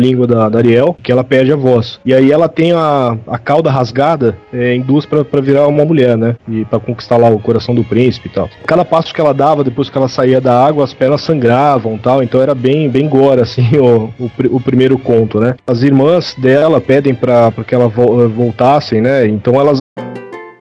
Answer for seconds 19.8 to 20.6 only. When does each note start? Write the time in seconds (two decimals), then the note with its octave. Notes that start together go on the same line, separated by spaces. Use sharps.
19.97 B1 B2 G3 B3 A4 C5
20.15 G4 B4
20.33 F4 A4